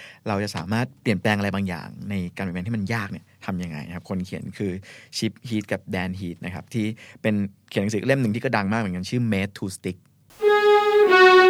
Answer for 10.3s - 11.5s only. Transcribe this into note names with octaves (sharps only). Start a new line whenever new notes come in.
G#4
F#4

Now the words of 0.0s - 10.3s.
เราจะสามารถเปลี่ยนแปลงอะไรบางอย่าง ในการเปลี่ยนแปลงที่มันยากเนี่ยทำยังไงนะครับ คนเขียนคือ Chip Heath กับ Dan Heath นะครับ ที่ เป็น เขียนหนังสือเล่มหนึ่งที่ก็ดังมากเหมือนกัน ชื่อ Made to Stick